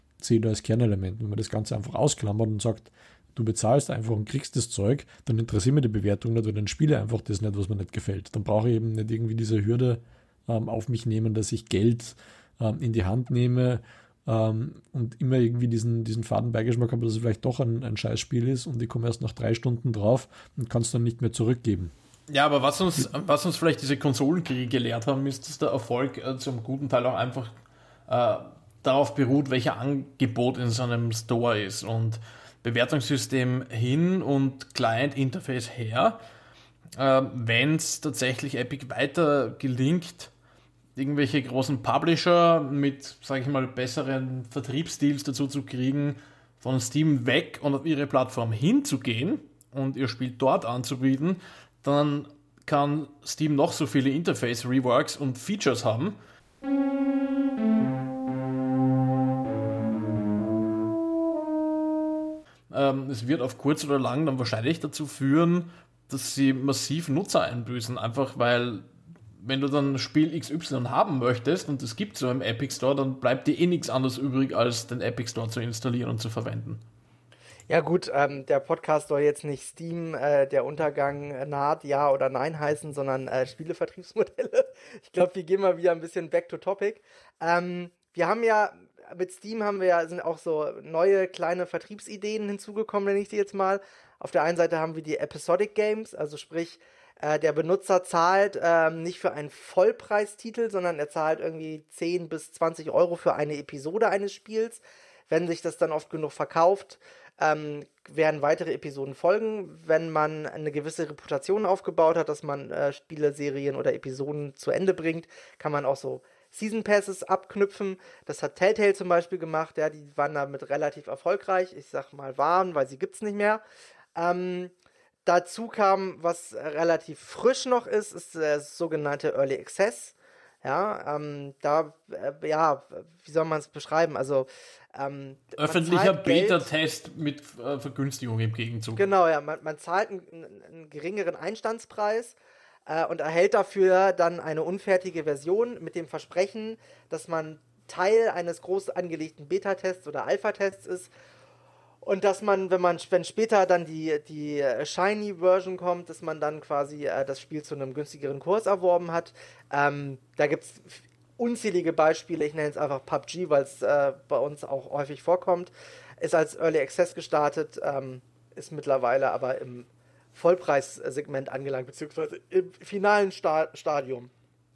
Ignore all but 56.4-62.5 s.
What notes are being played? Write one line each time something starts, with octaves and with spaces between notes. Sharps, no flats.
C4 C#4
A3 C4
C3
C3
A2 C#4
A2
A2 D#4
G#2
A2 E4
A2
D#4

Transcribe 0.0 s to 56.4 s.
ich da als Kernelement. Wenn man das Ganze einfach ausklammert und sagt, du bezahlst einfach und kriegst das Zeug, dann interessiert mir die Bewertung nicht, weil dann spiele einfach das nicht, was mir nicht gefällt. Dann brauche ich eben nicht irgendwie diese Hürde ähm, auf mich nehmen, dass ich Geld ähm, in die Hand nehme ähm, und immer irgendwie diesen, diesen Fadenbeigeschmack habe, dass es vielleicht doch ein, ein Scheißspiel ist und ich komme erst nach drei Stunden drauf und kann es dann nicht mehr zurückgeben. Ja, aber was uns, was uns vielleicht diese Konsolenkriege gelehrt haben, ist, dass der Erfolg äh, zum guten Teil auch einfach äh, darauf beruht, welcher Angebot in so einem Store ist. Und Bewertungssystem hin und Client-Interface her. Äh, Wenn es tatsächlich Epic weiter gelingt, irgendwelche großen Publisher mit, sage ich mal, besseren Vertriebsdeals dazu zu kriegen, von Steam weg und auf ihre Plattform hinzugehen und ihr Spiel dort anzubieten, dann kann Steam noch so viele Interface-Reworks und Features haben.